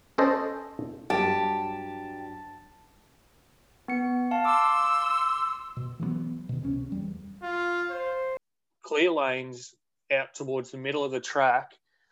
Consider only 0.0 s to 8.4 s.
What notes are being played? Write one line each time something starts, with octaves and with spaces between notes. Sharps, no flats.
C#4 A4 C5 D#5
G2 F#3 G4 A5
B3 C#7
F5 A5
C6 D6 E6
B2
E3 F#3 G#3 B3
B2 D#3
C#2 C3 C#4
E2 G3
F4
C5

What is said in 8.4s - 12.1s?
clear lanes out towards the middle of the track.